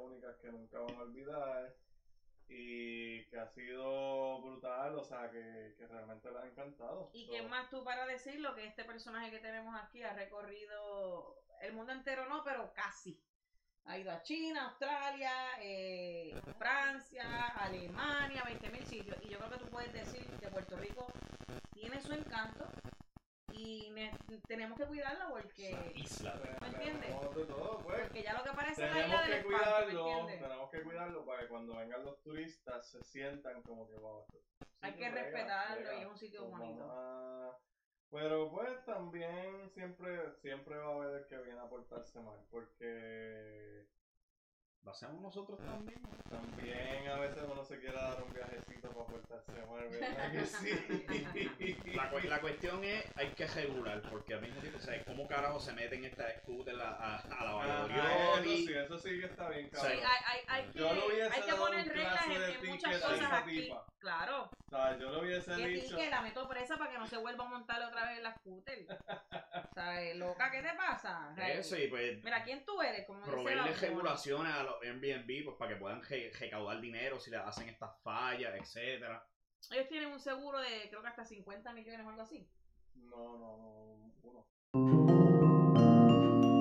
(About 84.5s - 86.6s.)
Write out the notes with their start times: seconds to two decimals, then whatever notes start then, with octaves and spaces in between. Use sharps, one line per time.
84.74 C3 C4
84.92 D#3
85.08 F3 D#4 A#4 F5
85.18 F#3
85.25 F3
85.41 D#3 C4
85.75 A#2 D#4 A#4 F5
86.09 A#2 C#4
86.43 F5